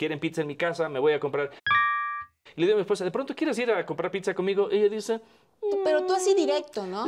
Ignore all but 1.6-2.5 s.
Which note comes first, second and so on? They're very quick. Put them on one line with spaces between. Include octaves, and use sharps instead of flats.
G#6 D6 A#6